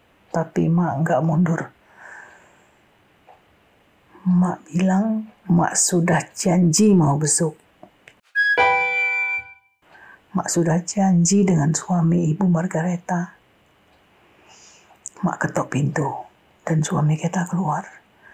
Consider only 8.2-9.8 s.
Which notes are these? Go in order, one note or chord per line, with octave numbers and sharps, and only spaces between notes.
G#6
B4 G5 B5 D7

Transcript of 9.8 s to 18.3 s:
Mak sudah janji dengan suami Ibu Margareta. Mak ketok pintu dan suami kita keluar.